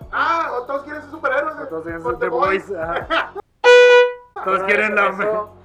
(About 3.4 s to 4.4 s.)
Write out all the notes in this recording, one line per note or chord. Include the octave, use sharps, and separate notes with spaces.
B4